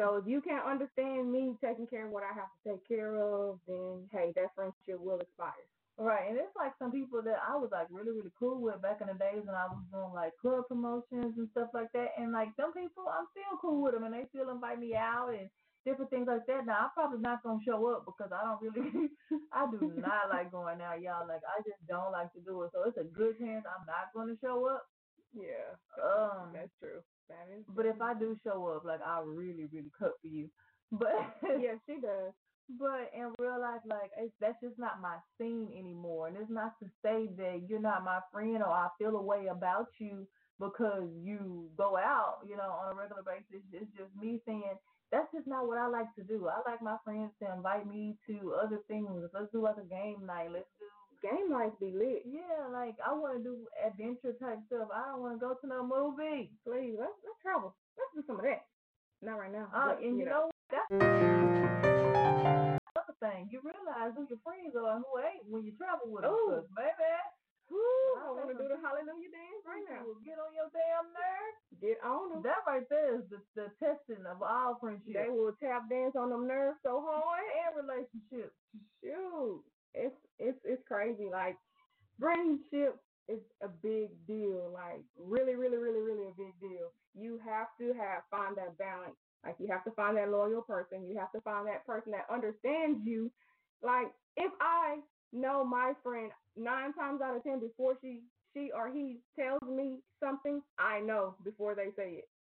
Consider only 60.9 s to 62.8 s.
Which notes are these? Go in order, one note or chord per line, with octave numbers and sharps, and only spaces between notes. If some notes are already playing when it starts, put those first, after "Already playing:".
Already playing: G3
A#2 D#5
F3
A#2
A#2
C3 D5
C3
G#5
D3 G5
D3 F5